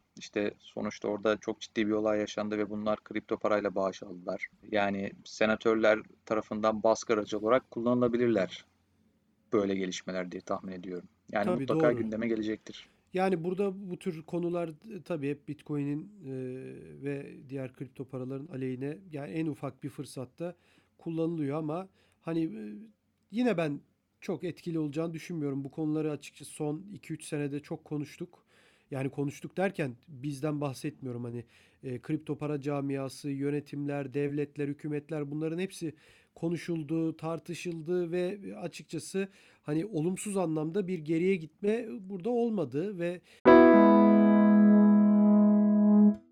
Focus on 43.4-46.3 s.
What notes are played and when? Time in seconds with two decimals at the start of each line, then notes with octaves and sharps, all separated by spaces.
43.45 B3 E4 F#4
43.74 G#3